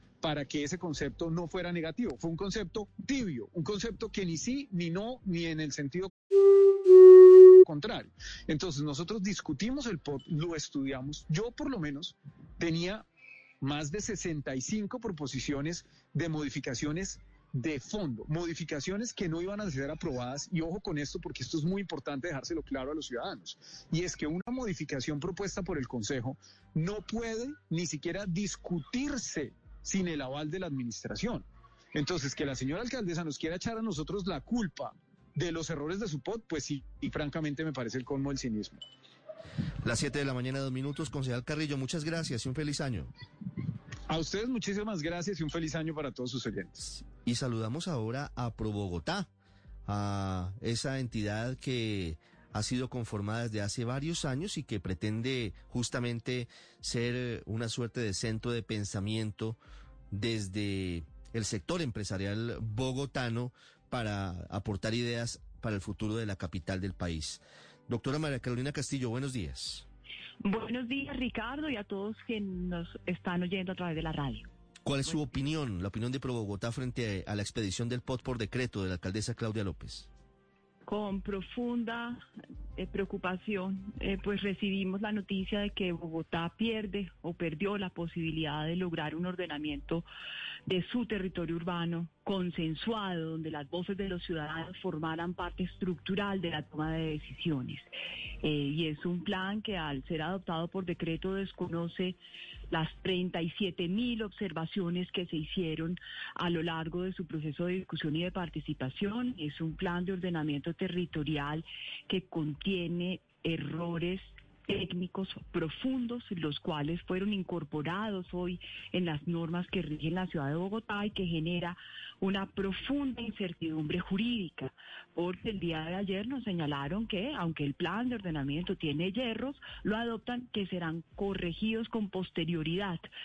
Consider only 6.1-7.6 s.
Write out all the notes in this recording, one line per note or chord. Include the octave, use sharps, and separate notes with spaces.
G4
F#4